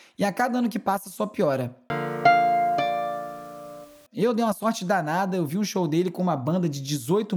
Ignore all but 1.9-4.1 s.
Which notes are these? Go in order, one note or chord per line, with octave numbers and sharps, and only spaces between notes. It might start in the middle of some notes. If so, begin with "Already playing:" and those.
Already playing: D3 F3 A#3 F5
F5
D5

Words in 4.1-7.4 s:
Eu dei uma sorte danada, eu vi um show dele com uma banda de 18